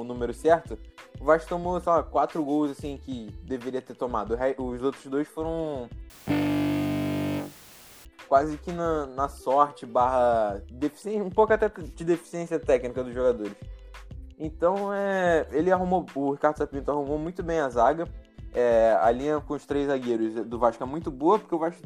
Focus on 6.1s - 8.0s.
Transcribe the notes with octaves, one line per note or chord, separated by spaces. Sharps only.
G1 D4